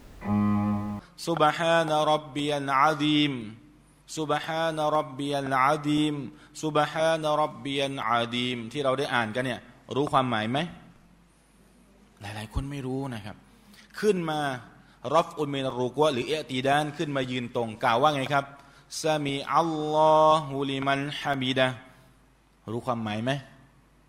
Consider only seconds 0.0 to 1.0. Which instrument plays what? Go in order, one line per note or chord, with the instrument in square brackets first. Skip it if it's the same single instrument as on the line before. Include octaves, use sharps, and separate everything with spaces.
[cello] G#2 G#3